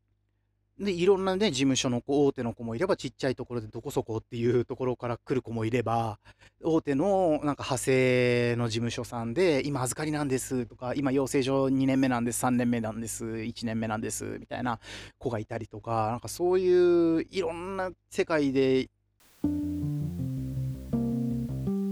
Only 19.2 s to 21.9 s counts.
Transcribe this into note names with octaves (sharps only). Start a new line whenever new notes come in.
F2 D4
F2
D3
F2
C3
C2
C3
C2
C2 A#3
C3
C2
C2
G3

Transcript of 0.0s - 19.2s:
で、いろんなね、事務所の子、大手の子もいれば、ちっちゃいところでどこそこっていうところから来る子もいれば、大手のなんか派生の事務所さんで、今預かりなんですとか、今養成所2年目なんです、3年目なんです、1年目なんです、みたいな 子がいたりとか、なんかそういういろんな世界で、